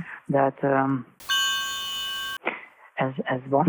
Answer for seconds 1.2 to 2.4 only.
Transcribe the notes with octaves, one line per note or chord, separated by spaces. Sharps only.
C#6 G6 F#7 G7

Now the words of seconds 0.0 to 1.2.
de hát